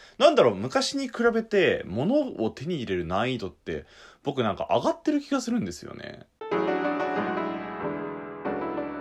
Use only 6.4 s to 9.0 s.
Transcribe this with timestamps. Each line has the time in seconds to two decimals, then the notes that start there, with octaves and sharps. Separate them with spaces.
6.41 A4
6.51 A1 A2 F#3 E4 G#4
6.67 D4 F#4
6.84 D4 F#4
7.00 D4 F#4
7.16 B1 A2 G#3 D4 G#4
7.27 F#4
7.37 E4 G#4
7.80 E2 D3 G#3 D4
8.45 C#2 C#3 F#3 A3 D4 F#4
8.61 E4
8.77 D4